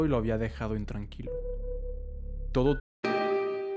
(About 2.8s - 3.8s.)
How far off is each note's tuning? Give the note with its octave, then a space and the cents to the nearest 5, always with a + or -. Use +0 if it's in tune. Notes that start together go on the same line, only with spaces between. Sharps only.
G4 +0 D#5 +5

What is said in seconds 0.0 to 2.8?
y lo había dejado intranquilo. Todo